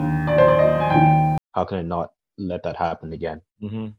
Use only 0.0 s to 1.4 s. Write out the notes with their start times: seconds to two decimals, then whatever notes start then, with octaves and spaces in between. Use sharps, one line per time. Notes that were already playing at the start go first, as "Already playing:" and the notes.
Already playing: D#2 D3
0.27 D5
0.38 C5
0.48 D5
0.59 D#5
0.80 G#5
0.90 D#2 D#3 G5